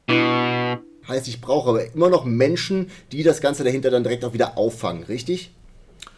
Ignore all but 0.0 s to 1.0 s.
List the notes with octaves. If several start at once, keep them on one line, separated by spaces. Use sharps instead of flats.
B2 D4 E4 B4